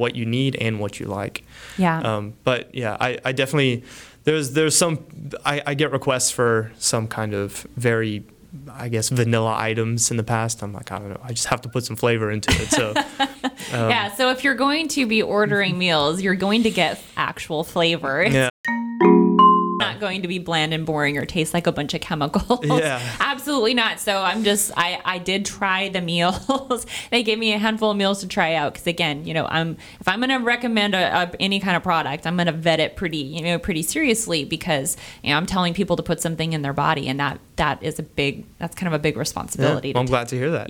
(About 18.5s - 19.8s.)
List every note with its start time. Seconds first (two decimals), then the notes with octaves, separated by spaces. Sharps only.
18.65 A#3 A#6
19.01 F#3 A3 C4 F4 G#4
19.39 C6